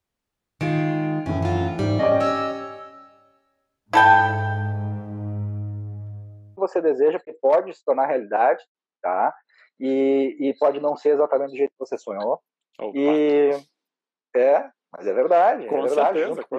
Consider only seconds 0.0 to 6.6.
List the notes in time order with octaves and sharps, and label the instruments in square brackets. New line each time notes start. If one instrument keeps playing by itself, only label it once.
[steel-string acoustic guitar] D#3 G#3 F4 [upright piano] D7
[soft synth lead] F#2 [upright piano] A2 E3 [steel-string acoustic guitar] C#4
[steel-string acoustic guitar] F#3 F4
[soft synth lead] G#2 [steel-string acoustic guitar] G3
[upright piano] C#4 G4 D5 [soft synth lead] D#5
[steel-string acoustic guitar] C#5 D#5 [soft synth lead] E6
[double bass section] G#2 [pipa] E4 A4 G5